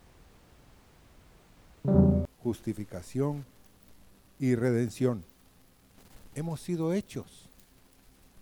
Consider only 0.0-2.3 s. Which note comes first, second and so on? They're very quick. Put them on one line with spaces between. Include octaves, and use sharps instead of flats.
C#3 G3 F#3 E2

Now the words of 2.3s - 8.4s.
justificación y redención. Hemos sido hechos